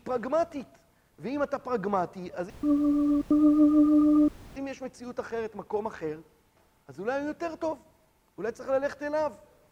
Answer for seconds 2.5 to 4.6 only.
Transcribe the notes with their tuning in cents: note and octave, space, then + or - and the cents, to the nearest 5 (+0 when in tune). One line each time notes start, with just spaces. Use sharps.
D4 -15
D4 +35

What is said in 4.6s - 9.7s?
אם יש מציאות אחרת, מקום אחר, אז אולי הוא יותר טוב, אולי צריך ללכת אליו,